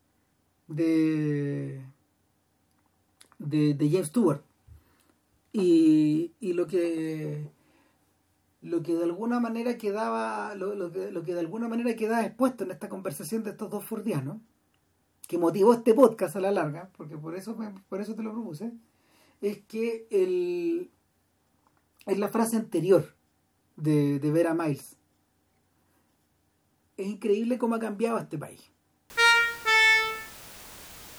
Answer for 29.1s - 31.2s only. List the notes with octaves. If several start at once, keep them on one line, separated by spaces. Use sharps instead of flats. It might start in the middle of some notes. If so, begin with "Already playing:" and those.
A#4
A4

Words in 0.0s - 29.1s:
de de, de James Stewart. Y, y lo que lo que de alguna manera quedaba lo, lo lo que de alguna manera quedaba expuesto en esta conversación de estos dos fordianos que motivó este podcast a la larga porque por eso por eso te lo propuse es que el es la frase anterior de, de ver a Miles. Es increíble cómo ha cambiado este país